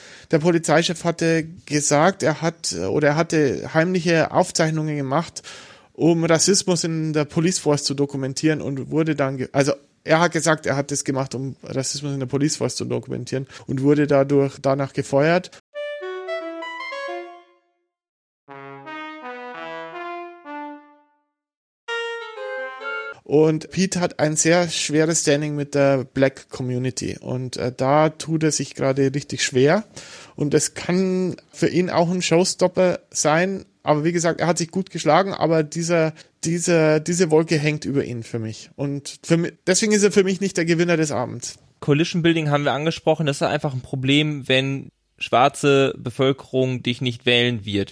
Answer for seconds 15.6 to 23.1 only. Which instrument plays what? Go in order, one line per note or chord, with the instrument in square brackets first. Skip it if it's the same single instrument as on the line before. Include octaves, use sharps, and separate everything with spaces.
[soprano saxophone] D5
F#4
E5
E4
B5
C6
C#5
F4
[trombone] C#3
D#4
B3
E3
F4
D4
[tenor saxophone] A#4
A4
[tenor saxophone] G#4 [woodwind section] C5
[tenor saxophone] C4
[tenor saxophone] A4 [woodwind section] C5 C#5 F6